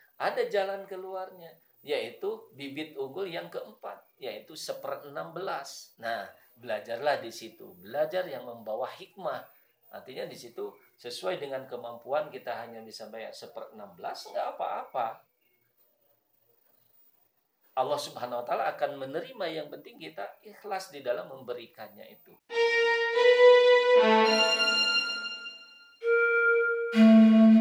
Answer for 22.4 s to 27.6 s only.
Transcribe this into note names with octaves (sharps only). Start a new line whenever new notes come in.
A#4
B4
A3
F6
A#4
A3